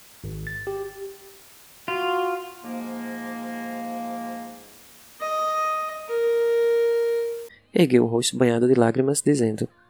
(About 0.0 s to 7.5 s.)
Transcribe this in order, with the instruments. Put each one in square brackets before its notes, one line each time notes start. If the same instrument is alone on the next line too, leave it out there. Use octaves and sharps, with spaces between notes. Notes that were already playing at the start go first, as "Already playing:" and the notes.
[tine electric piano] G#1
A6
G4
[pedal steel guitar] F4 [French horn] F#4
[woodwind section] G#2 F3 A#3
[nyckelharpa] D#5
A#4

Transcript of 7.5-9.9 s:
Ergueu o rosto banhado de lágrimas, dizendo: